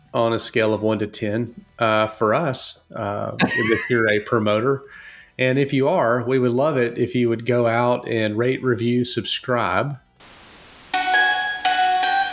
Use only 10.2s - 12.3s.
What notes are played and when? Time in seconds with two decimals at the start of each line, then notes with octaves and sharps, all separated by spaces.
10.94 F#4
11.14 G#5
11.65 F#4
12.03 G5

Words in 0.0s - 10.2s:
on a scale of one to ten uh, for us. Uh, if you're a promoter, and if you are, we would love it if you would go out and rate, review, subscribe